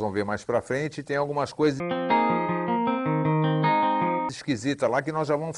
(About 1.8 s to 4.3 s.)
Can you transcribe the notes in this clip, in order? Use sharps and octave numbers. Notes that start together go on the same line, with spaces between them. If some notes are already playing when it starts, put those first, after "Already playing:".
Already playing: F3
C4
A#3 D#4 G#4
F3
F3
A#3
C4
D#3
D#3
C4
G#3 D#4
C4
F3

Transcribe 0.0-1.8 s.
vamos ver mais para frente, tem algumas coisas